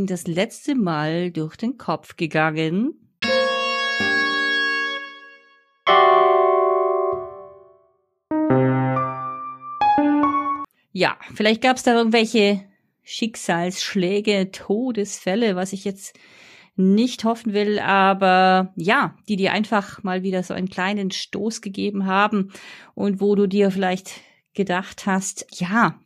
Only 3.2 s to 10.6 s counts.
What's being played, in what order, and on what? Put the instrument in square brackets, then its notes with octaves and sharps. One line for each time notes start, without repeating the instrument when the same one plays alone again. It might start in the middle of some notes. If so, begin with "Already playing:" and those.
[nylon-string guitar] A#3 C5 [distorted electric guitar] C#5
[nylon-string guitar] A#3 D4 G4
[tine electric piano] F#4 G4 D5 E5 C6 C#6
[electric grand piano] D#4
C3
D6
G#5
D4
C#6